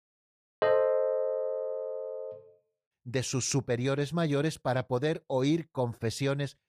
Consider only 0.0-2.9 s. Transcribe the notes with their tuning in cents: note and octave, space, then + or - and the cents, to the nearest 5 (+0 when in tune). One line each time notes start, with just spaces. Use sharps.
A4 +0 C5 +0 D#5 -10